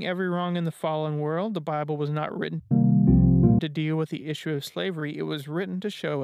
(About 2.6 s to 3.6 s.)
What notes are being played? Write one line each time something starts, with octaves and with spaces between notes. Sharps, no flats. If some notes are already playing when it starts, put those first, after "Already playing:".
C3 D#3 G3 A#3
C2 C3 F3 C4 F4
A#2 G3 A#3 F4